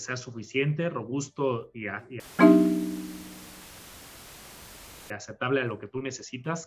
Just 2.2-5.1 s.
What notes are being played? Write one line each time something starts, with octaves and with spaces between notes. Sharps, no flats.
F#3 B3 D4 D#4 G4 E5